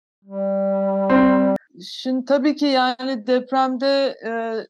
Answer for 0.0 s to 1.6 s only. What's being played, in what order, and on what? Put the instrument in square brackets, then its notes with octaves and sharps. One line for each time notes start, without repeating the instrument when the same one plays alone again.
[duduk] G3
[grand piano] C4